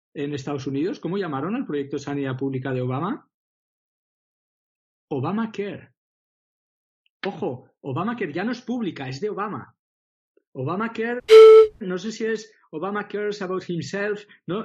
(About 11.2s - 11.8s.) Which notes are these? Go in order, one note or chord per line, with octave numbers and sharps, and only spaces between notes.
A4